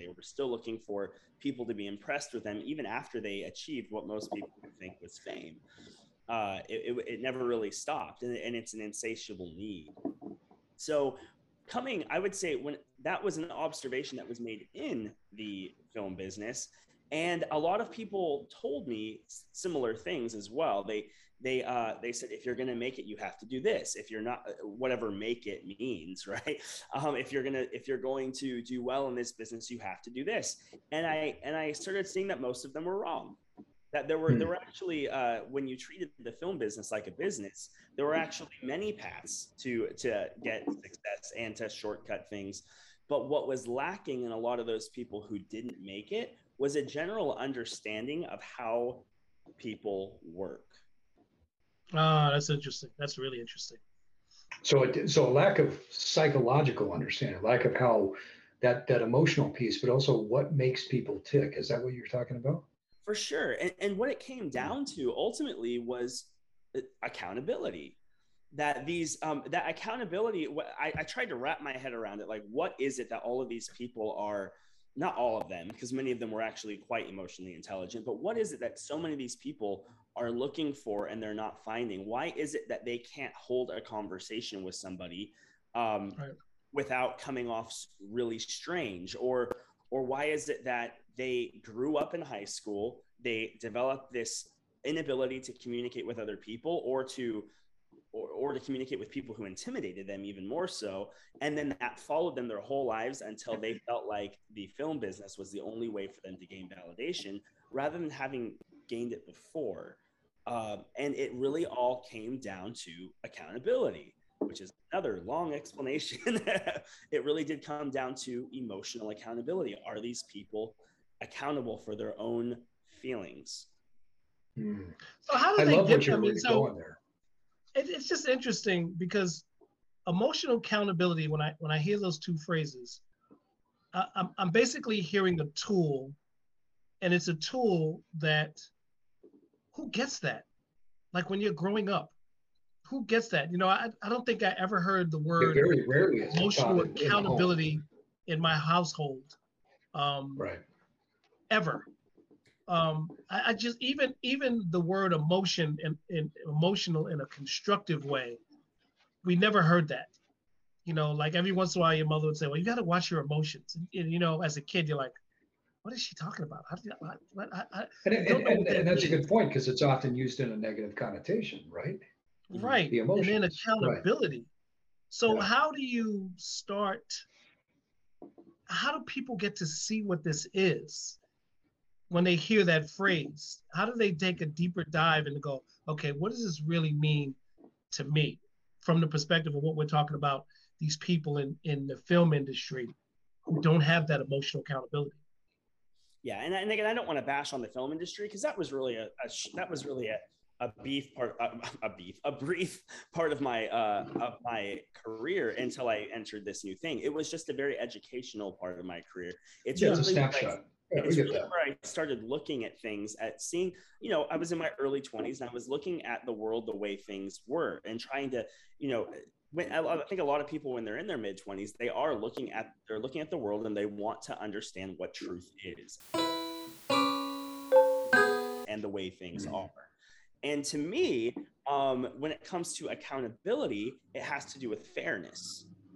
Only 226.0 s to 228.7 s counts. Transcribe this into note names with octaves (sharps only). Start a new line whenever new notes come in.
E4 B4
C#4 B4 D6
C5 A5
B3 G#4 G6 G#6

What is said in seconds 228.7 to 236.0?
and the way things mm-hmm. are. And to me, um, when it comes to accountability, it has to do with fairness.